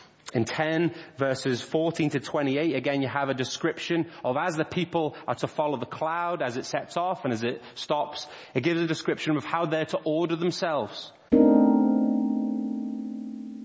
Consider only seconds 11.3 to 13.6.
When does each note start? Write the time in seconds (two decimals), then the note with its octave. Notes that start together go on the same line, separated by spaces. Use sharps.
11.32 A3 B3 C4 D4 D#4 A#4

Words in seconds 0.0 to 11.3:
In 10 verses 14 to 28, again you have a description of as the people are to follow the cloud as it sets off and as it stops, it gives a description of how they're to order themselves.